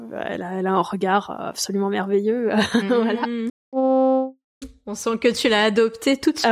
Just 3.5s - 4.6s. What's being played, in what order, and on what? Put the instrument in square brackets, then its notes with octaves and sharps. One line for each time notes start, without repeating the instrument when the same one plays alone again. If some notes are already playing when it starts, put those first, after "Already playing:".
[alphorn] C4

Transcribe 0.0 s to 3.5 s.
elle, a, elle, a, un regard euh, absolument merveilleux. voilà.